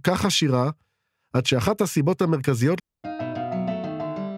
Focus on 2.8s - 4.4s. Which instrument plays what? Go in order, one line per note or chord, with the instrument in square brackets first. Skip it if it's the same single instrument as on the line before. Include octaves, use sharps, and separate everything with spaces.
[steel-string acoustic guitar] D#4 [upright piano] F5
[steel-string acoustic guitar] B2 [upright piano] E5
[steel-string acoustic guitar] B2 [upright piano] F5
[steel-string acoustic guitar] F#3 [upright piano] E5
[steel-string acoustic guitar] A3 [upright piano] E5
[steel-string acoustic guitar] D#3 [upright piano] E5
[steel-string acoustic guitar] D3 [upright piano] E5
[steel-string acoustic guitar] G3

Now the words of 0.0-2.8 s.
כך עשירה, עד שאחת הסיבות המרכזיות